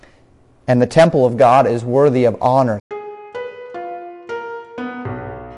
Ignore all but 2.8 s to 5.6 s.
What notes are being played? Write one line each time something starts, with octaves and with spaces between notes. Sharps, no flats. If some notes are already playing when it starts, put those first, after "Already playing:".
G#4
B4
F4
A#4
B3
B1